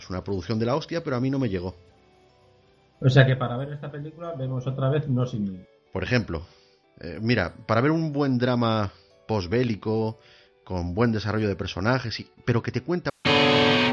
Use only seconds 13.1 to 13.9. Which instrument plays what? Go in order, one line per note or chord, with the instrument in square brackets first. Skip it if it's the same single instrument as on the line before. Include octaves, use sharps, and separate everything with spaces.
[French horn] D3 [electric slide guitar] B3 A4 C#5 [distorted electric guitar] C4 G#4